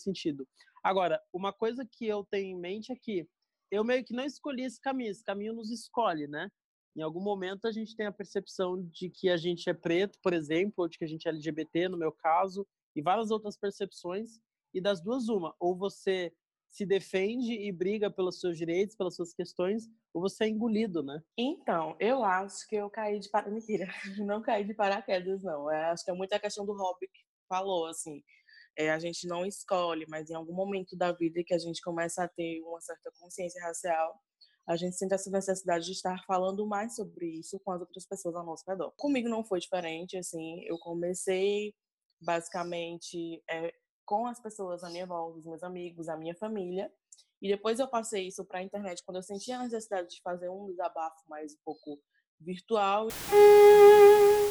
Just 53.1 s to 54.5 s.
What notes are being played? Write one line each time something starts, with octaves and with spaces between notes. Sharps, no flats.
G#4